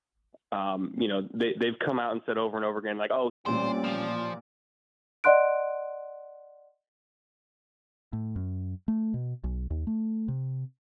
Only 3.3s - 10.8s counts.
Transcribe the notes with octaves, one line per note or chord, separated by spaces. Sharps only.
A1 A#2 G3 C4 C#4 C5 D5
F3
D5 D#5 F#5 C6 F#6 D7
A2
F#2
A3
B2
B1
D#2
A3
C3